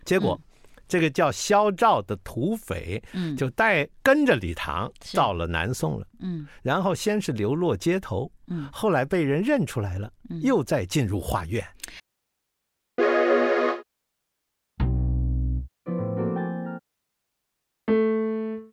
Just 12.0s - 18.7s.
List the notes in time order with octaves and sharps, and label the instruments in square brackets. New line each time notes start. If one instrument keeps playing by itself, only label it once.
[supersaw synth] B3 F4 G#4 C#5 D#5
[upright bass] B1 C4
[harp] F3 B3 E4 C5 D5
A2
A3 A#3 C4 F#4 A4 D5
G5 G#5 G#6 A6
A#5 F6
[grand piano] A3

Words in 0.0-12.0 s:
结果。这个叫萧照的土匪，嗯，就带跟着李唐到了南宋了，嗯，然后先是流落街头，嗯，后来被人认出来了，又再进入画院。